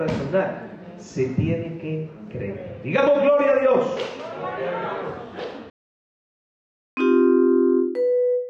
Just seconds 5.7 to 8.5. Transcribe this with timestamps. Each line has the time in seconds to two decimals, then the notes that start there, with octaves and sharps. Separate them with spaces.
6.97 C4 D#4 F4 G4
7.95 B4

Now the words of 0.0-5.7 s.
razonar, se tiene que creer. Digamos gloria a Dios.